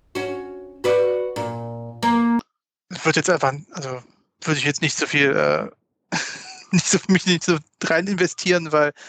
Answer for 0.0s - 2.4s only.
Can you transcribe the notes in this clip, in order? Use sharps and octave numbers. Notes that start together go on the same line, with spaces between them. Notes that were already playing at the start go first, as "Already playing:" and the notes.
C#4 F#4
F#4 B4 D5
A#2
A#3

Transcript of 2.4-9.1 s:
es wird jetzt einfach, also würde ich jetzt nicht so viel, äh, nicht so, mich nicht so rein investieren, weil